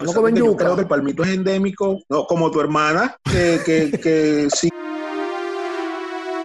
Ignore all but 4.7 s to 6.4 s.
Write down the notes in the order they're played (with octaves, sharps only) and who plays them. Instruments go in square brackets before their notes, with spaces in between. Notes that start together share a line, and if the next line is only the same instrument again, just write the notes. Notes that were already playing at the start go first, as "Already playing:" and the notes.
Already playing: [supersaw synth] D#4 F4
F4 G4
E4 F#4
E4 F#4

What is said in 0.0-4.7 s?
No comen yuca. Creo que el palmito es endémico, no como tu hermana, que, que, que sí